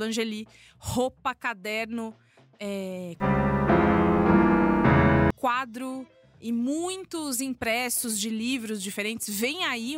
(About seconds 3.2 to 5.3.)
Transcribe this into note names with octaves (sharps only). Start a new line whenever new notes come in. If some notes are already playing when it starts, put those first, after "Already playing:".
Already playing: C#2 C#3 G3 C4 G4
F2 E3 G#3 C4 F4
G1 G2 E3 A#3
E2 C#3 E3 G#3 E4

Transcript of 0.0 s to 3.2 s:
Angeli, roupa, caderno, é,